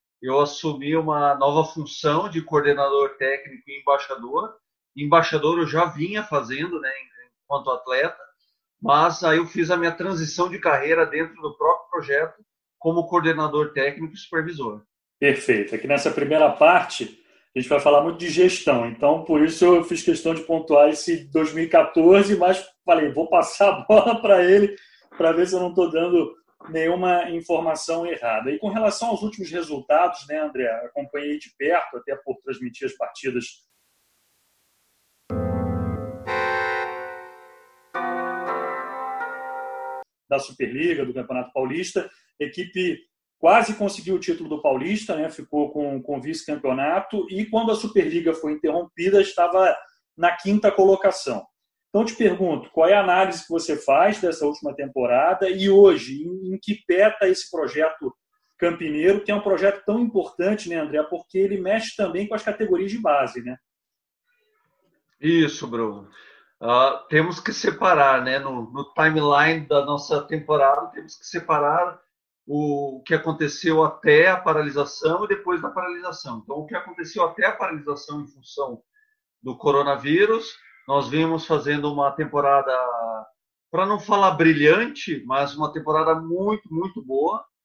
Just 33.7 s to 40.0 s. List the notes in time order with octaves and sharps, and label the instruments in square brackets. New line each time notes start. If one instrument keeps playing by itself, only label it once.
[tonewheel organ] F2 G#2 A3 B3 C4
[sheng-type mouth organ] F#4 A4 B4 C5 G5 A#5
[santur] F3 B3 F#4 D6
G3 C4 A4 E5
A#4